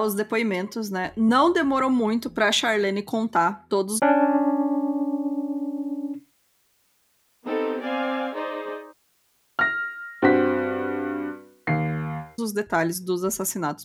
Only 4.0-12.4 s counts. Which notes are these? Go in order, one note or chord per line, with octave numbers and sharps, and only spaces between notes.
C#4 D4
B3 C4 D#4 G4 A4
C4 D5 F5 G#5
D#4 G#4 C5 D5
F6 A#6
G2 C4 F#4 B6
D#2 C7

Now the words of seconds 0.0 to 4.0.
os depoimentos, né? Não demorou muito para Charlene contar todos